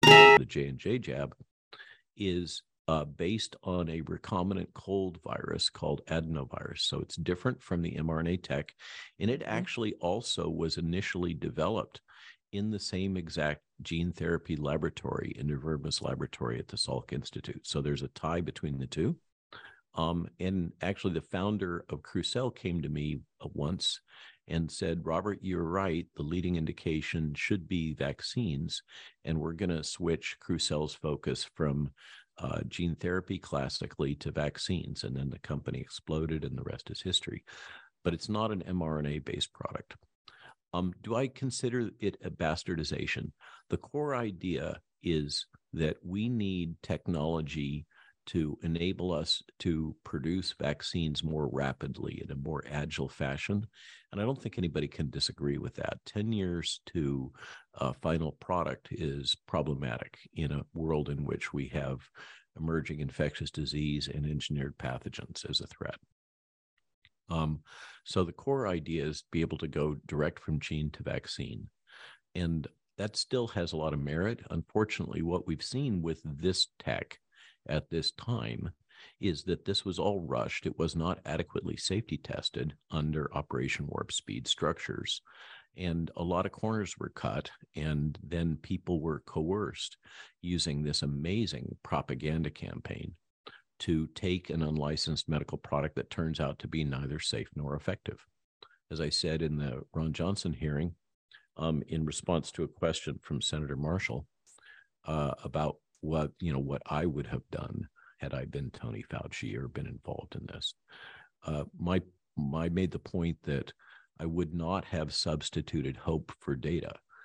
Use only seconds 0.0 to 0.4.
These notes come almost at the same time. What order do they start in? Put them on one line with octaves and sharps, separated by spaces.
A#5 G#4 E5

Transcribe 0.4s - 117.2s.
the J and J jab, is uh, based on a recombinant cold virus called adenovirus. So it's different from the mRNA tech. And it mm-hmm. actually also was initially developed in the same exact gene therapy laboratory, in laboratory at the Salk Institute. So there's a tie between the two. Um, and actually, the founder of Crucell came to me uh, once and said, Robert, you're right. The leading indication should be vaccines. And we're going to switch Crucell's focus from uh, gene therapy classically to vaccines. And then the company exploded, and the rest is history. But it's not an mRNA based product. Um, do I consider it a bastardization? The core idea is that we need technology to enable us to produce vaccines more rapidly in a more agile fashion. And I don't think anybody can disagree with that. 10 years to a final product is problematic in a world in which we have emerging infectious disease and engineered pathogens as a threat. Um, so the core idea is be able to go direct from gene to vaccine. And that still has a lot of merit. Unfortunately, what we've seen with this tech at this time is that this was all rushed. It was not adequately safety tested under Operation Warp Speed structures. And a lot of corners were cut, and then people were coerced using this amazing propaganda campaign to take an unlicensed medical product that turns out to be neither safe nor effective. As I said in the Ron Johnson hearing, um, in response to a question from Senator Marshall uh, about what you know what I would have done had I been Tony Fauci or been involved in this. Uh, my made the point that I would not have substituted hope for data,